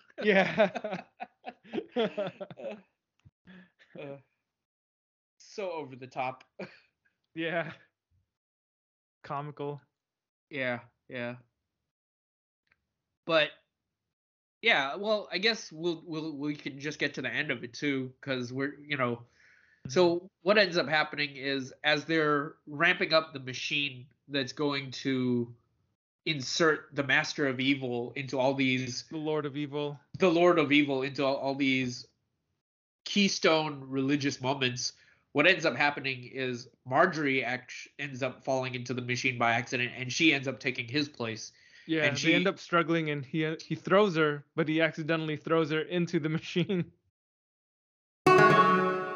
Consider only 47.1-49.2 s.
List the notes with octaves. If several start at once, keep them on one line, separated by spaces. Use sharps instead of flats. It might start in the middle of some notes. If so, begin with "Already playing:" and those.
F#4
G#3
F#3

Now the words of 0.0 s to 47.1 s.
yeah. uh, so over the top. yeah. Comical. Yeah, yeah. But yeah, well, I guess we'll we'll we can just get to the end of it too, because we're you know. Mm-hmm. So what ends up happening is as they're ramping up the machine that's going to insert the master of evil into all these The Lord of Evil. the lord of evil into all, all these keystone religious moments what ends up happening is marjorie act- ends up falling into the machine by accident and she ends up taking his place Yeah, And they she- end up struggling, and he he throws her, but he accidentally throws her into the machine.